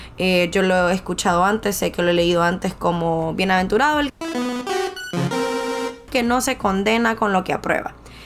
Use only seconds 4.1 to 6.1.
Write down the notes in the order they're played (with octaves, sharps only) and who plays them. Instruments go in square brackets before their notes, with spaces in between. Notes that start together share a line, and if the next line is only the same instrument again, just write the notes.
[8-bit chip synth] E4
B3
F#4 G4
F#6
C#3 F3
C4 A#4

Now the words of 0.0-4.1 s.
Eh, yo lo he escuchado antes, sé que lo he leído antes como bienaventurado el